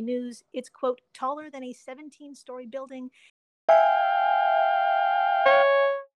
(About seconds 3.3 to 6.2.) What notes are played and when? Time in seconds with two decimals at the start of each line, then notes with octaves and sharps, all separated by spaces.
3.69 E5 F5 G5 G#5
5.46 C#5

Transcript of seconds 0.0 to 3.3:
News, it's, quote, taller than a 17 story building